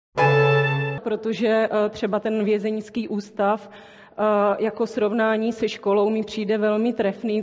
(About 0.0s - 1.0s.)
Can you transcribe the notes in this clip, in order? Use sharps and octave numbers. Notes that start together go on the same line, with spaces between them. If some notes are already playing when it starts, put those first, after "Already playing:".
C#3 D4 A4 B4 G#5 A5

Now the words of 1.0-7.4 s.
protože třeba ten vězeňský ústav jako srovnání se školou mi přijde velmi trefný,